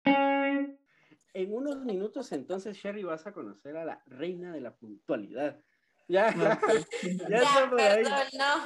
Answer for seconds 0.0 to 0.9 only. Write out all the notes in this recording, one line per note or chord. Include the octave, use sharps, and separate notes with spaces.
C#4